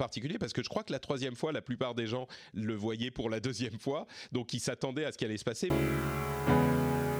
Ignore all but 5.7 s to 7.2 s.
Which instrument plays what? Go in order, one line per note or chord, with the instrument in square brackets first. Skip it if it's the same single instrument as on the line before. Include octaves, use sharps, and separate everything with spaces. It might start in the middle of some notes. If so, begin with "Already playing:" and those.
Already playing: [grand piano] D2 C#3 G#3 C#4 E4
E2 C#3 G#3 B3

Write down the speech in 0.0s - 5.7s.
particulier, parce que je crois que la troisième fois, la plupart des gens le voyaient pour la deuxième fois, donc ils s'attendaient à ce qui allait se passer.